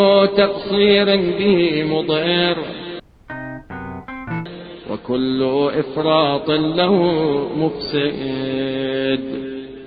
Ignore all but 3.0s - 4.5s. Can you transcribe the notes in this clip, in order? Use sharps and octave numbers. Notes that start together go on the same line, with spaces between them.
C3 D#4
F#2 C3 B3
C4
A#2 E3 D4 A4